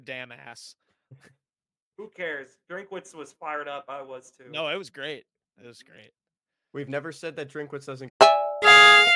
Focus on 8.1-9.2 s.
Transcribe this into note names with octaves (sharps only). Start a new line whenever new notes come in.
D5 E5 G#5
G#4 F5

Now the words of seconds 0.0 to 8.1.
damn ass. Who cares? Drinkwitz was fired up. I was too. No, it was great. It was great. We've never said that Drinkwitz doesn't